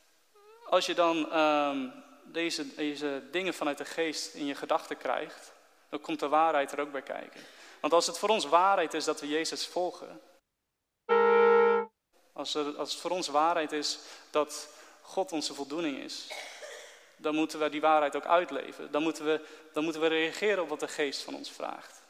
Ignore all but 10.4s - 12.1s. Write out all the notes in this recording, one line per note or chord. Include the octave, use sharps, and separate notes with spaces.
G#3 A4 A#4